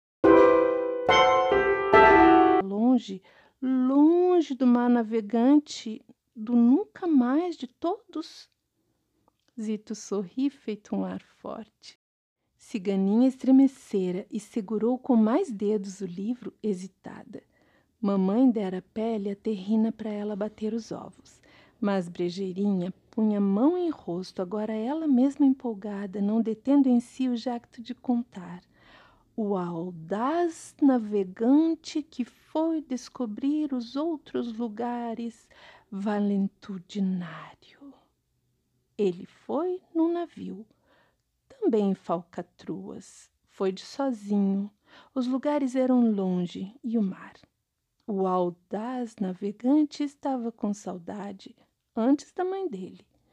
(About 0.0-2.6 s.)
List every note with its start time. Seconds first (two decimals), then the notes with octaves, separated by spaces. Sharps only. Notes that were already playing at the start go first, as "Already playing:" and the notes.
0.24 E4 G4 B4 C5 G5
1.09 A4 C5 F#5 C6
1.52 G4
1.93 G4 A4 E5 A5
2.02 F#4
2.11 E4
2.20 F#4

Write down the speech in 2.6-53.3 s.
longe, longe do mar navegante, do nunca mais de todos? Zito sorri feito um ar forte. Ciganinha estremecera e segurou com mais dedos o livro, hesitada. Mamãe dera pele a terrina para ela bater os ovos, mas Brejeirinha punha mão em rosto, agora ela mesma empolgada, não detendo em si o jacto de contar. O audaz navegante que foi descobrir os outros lugares valentudinário. Ele foi no navio, também falcatruas. Foi de sozinho. Os lugares eram longe e o mar. O audaz navegante estava com saudade antes da mãe dele,